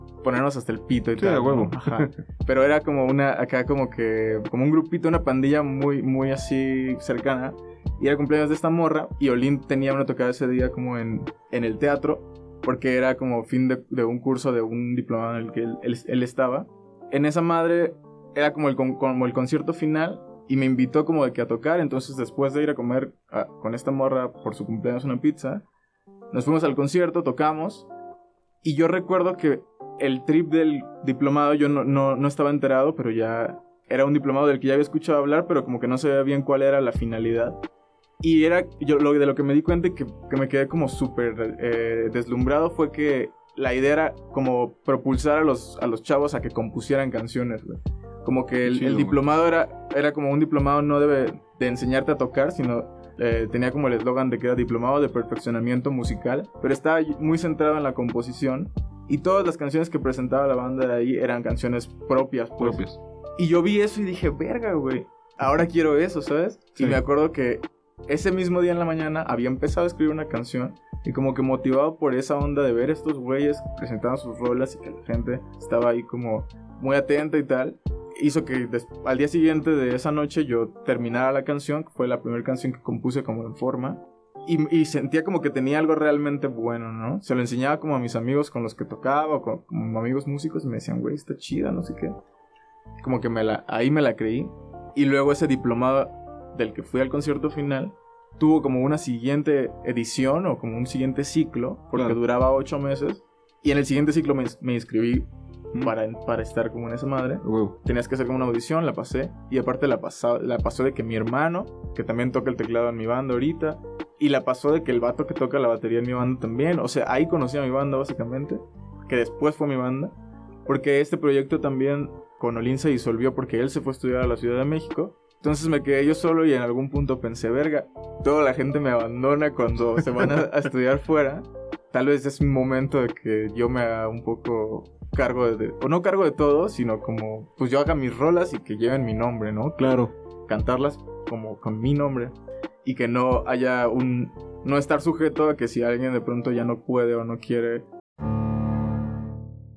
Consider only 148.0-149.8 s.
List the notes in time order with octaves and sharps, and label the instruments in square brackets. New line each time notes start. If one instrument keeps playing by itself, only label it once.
[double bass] D2 A2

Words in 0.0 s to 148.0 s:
ponernos hasta el pito y Sí, tal. huevo. ¿no? Ajá. Pero era como una, acá como que, como un grupito, una pandilla muy, muy así cercana. Y era cumpleaños de esta morra. Y Olin tenía una tocada ese día como en, en el teatro. Porque era como fin de, de un curso de un diplomado en el que él, él- él estaba. En esa madre era como el, como el concierto final. Y me invitó como de que a tocar. Entonces después de ir a comer ah, con esta morra por su cumpleaños una pizza. Nos fuimos al concierto, tocamos. Y yo recuerdo que el trip del diplomado yo no, no, no estaba enterado, pero ya era un diplomado del que ya había escuchado hablar, pero como que no sabía bien cuál era la finalidad. Y era, yo lo, de lo que me di cuenta que, que me quedé como súper eh, deslumbrado fue que la idea era como propulsar a los, a los chavos a que compusieran canciones, güey. Como que el, Chido, el diplomado era, era como un diplomado no debe de enseñarte a tocar, sino eh, tenía como el eslogan de que era diplomado de perfeccionamiento musical, pero estaba muy centrado en la composición y todas las canciones que presentaba la banda de ahí eran canciones propias, pues. Propios. Y yo vi eso y dije, verga, güey, ahora quiero eso, ¿sabes? Sí. Y me acuerdo que ese mismo día en la mañana había empezado a escribir una canción y como que motivado por esa onda de ver estos güeyes que presentaban sus rolas y que la gente estaba ahí como muy atenta y tal, hizo que al día siguiente de esa noche yo terminara la canción, que fue la primera canción que compuse como en forma. Y, y sentía como que tenía algo realmente bueno, ¿no? Se lo enseñaba como a mis amigos con los que tocaba, o con, como amigos músicos, y me decían, güey, está chida, no sé qué. Como que me la, ahí me la creí. Y luego ese diplomado del que fui al concierto final tuvo como una siguiente edición o como un siguiente ciclo, porque Claro. duraba ocho meses. Y en el siguiente ciclo me, me inscribí Para, para estar como en esa madre. Tenías que hacer como una audición, la pasé. Y aparte la, pasó, la pasó de que mi hermano, que también toca el teclado en mi banda ahorita, y la pasó de que el vato que toca la batería en mi banda también. O sea, ahí conocí a mi banda básicamente, que después fue mi banda. Porque este proyecto también con Olin se disolvió porque él se fue a estudiar a la Ciudad de México. Entonces me quedé yo solo y en algún punto pensé, verga, toda la gente me abandona cuando se van a, a estudiar fuera. Tal vez es un momento de que yo me haga un poco cargo de, o no cargo de todo, sino como, pues yo haga mis rolas y que lleven mi nombre, ¿no? Claro. Cantarlas como con mi nombre y que no haya un, no estar sujeto a que si alguien de pronto ya no puede o no quiere